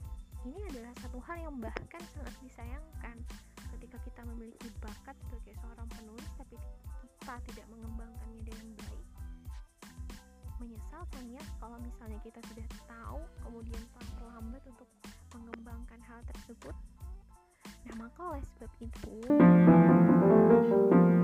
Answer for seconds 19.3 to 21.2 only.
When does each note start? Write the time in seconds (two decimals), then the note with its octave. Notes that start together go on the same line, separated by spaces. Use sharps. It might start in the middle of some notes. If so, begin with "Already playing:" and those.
Already playing: D4
19.40 F3
19.67 E3
19.89 F3
20.09 F3
20.22 G3
20.30 A3
20.50 A#3
20.71 G3
20.91 F3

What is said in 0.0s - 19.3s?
ini adalah satu hal yang bahkan sangat disayangkan ketika kita memiliki bakat sebagai seorang penulis tapi kita tidak mengembangkannya dengan baik menyesalkannya kalau misalnya kita sudah tahu kemudian terlambat untuk mengembangkan hal tersebut nah maka oleh sebab itu